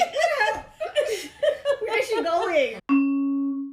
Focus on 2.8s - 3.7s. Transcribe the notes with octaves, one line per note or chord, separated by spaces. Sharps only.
C#4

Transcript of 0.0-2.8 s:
What the hell? Where is she going?